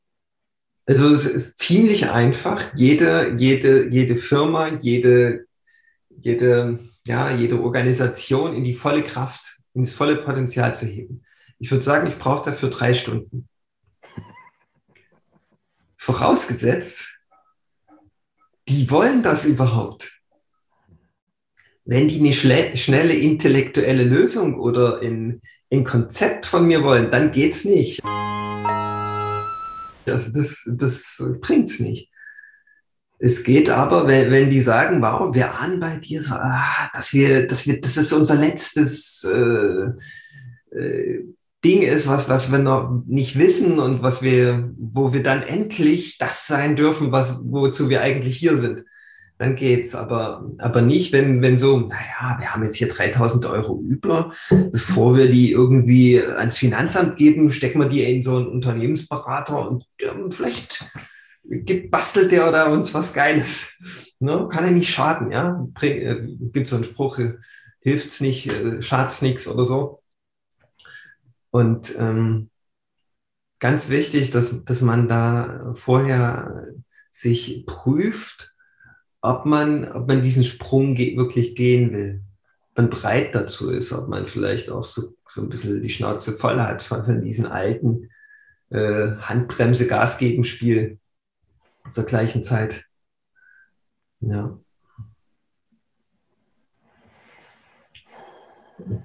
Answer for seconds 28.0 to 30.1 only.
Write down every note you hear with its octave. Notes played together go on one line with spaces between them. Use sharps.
G#2 G#4 C6
E5 A#5 E6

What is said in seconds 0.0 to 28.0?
Also es ist ziemlich einfach. Jede, jede, jede Firma, jede, jede, ja, jede Organisation in die volle Kraft, in das volle Potenzial zu heben. Ich würde sagen, ich brauche dafür drei Stunden. Vorausgesetzt, die wollen das überhaupt. Wenn die eine schnelle intellektuelle Lösung oder ein, ein Konzept von mir wollen, dann geht's nicht.